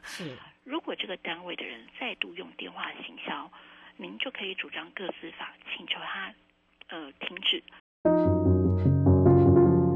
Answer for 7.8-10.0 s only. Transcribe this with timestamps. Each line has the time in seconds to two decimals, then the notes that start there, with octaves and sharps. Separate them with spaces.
8.05 F3 D#4
8.25 F#2
8.46 F#2
8.65 F#2
8.85 C#3
9.06 F#2
9.26 C#3 F4
9.46 F#2
9.56 F4
9.66 F3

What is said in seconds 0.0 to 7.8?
是，如果这个单位的人再度用电话行销，您就可以主张各自法，请求他。呃，停止，